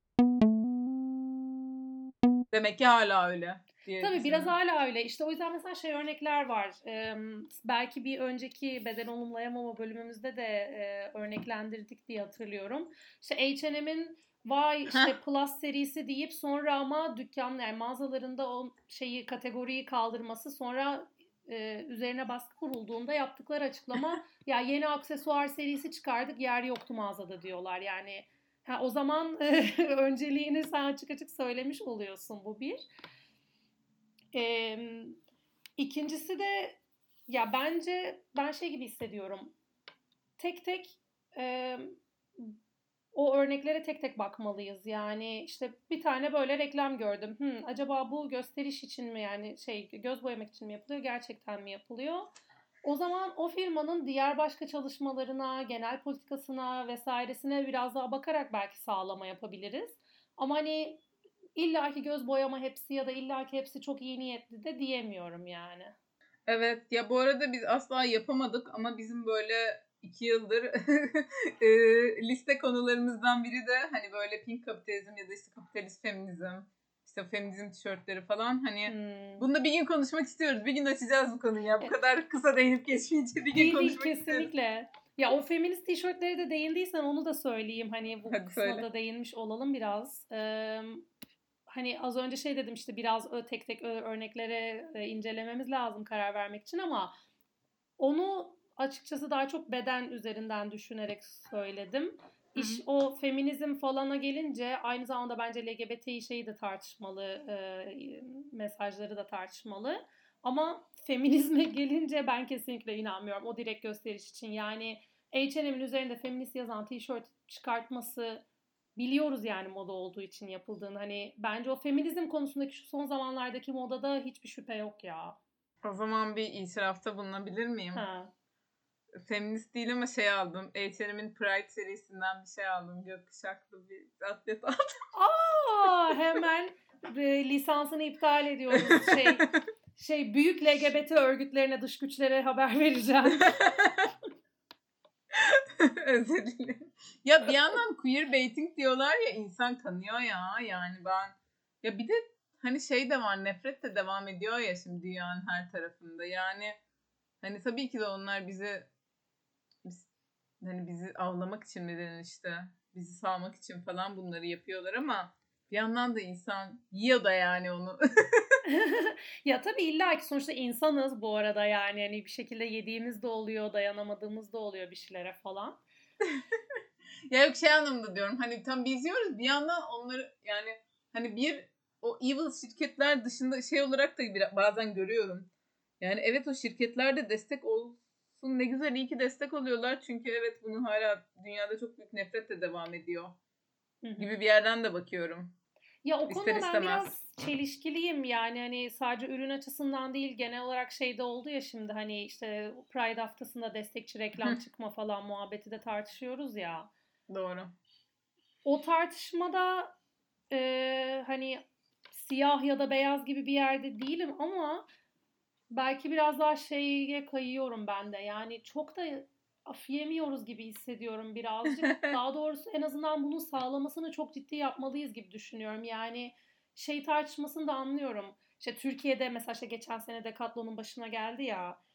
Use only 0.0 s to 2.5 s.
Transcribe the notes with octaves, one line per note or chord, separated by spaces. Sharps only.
B3
A3
B3
C4
B3